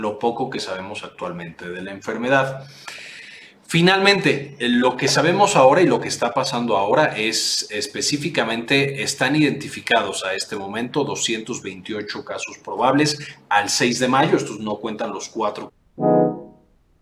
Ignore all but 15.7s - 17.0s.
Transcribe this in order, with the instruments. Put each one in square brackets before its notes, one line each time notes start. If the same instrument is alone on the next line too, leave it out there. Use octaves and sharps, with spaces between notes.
[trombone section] D3 F3 G#3 B3 D#4